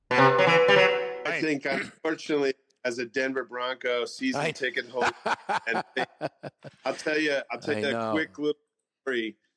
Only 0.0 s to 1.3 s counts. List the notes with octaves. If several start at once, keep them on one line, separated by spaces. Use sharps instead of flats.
B2
C3
F#3
E3
G3
F#3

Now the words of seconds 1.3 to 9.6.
I think unfortunately, as a Denver Bronco season I- ticket holder, and I'll tell you, I'll tell you a quick little story.